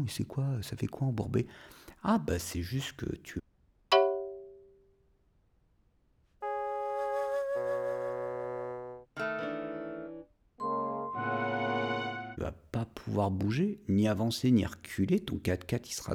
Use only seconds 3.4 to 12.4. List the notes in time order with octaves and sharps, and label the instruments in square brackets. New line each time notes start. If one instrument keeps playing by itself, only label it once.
[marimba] G4 C#5 E5 F#5 B5 C#6
[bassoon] G#4 [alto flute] C#5
[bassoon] B2
[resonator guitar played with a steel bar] D#3 A3
[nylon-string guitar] E3 C#4 D4
[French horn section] C#3 G#3 A#3 [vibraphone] C6
[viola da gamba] A2 B3 F4 [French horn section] C#3 A#3 [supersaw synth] F#5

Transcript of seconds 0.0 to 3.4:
et c'est quoi Ça fait quoi embourbé? Ah bah c'est juste que tu